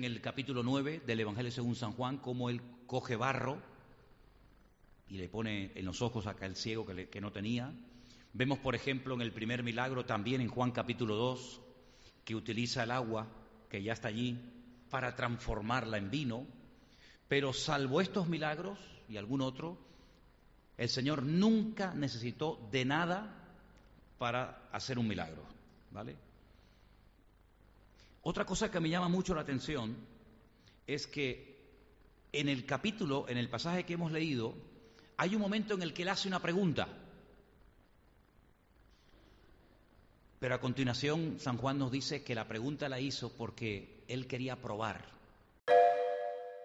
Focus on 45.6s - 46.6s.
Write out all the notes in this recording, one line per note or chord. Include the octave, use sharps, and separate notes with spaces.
B4 D5 F5